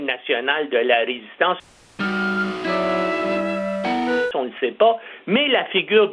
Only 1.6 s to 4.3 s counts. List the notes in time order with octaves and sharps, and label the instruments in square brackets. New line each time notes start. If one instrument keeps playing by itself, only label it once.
[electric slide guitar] G3 [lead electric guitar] D#4 F#4 [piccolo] F6
[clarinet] F#3 [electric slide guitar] E4 G#4 D5 [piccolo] E5
[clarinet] G3
[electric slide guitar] B3 E4 F#5 [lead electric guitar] A4 A#4
[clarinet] B4